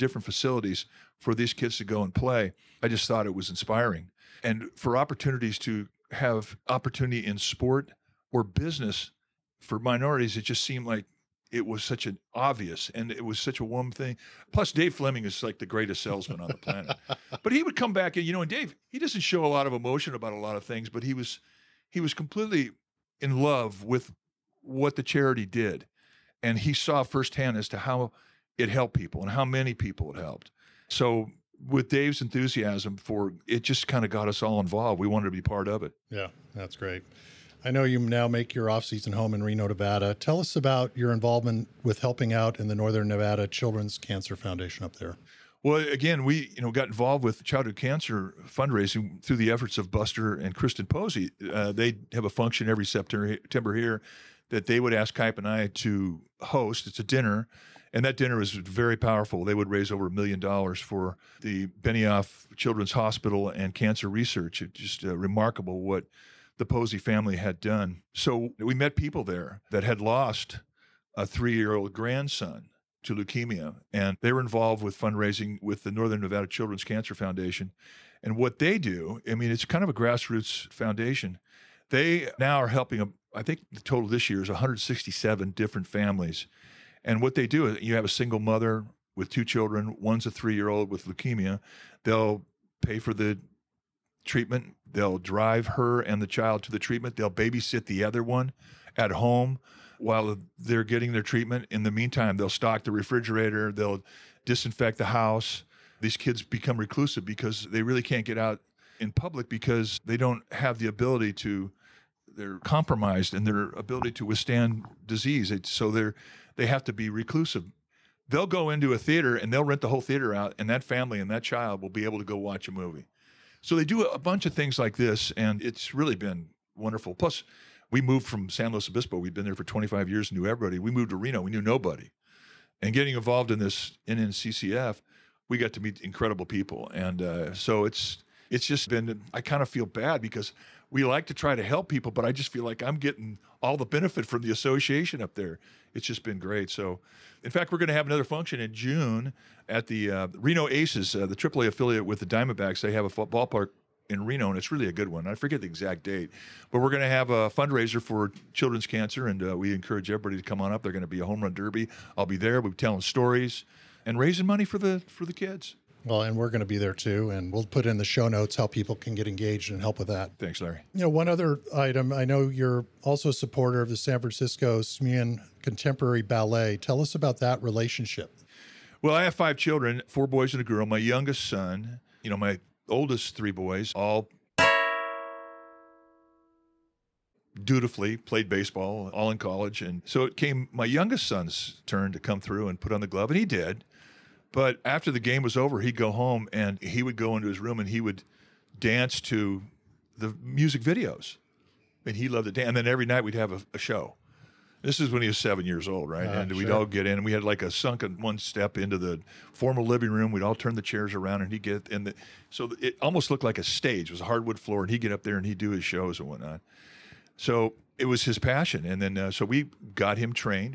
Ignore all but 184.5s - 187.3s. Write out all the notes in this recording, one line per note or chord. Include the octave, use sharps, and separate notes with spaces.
E4 A#4 C#5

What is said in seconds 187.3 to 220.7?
dutifully played baseball, all in college. And so it came my youngest son's turn to come through and put on the glove, and he did. But after the game was over, he'd go home and he would go into his room and he would dance to the music videos. And he loved to dance. And then every night we'd have a, a show. This is when he was seven years old, right? Uh, and we'd all get in, and we had like a sunken one step into the formal living room. We'd all turn the chairs around, and he'd get in the. So it almost looked like a stage. It was a hardwood floor, and he'd get up there and he'd do his shows and whatnot. So it was his passion, and then uh, so we got him trained.